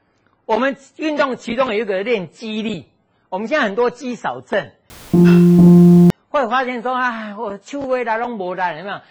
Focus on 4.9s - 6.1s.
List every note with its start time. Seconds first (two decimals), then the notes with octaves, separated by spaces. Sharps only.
5.13 F3
5.58 F3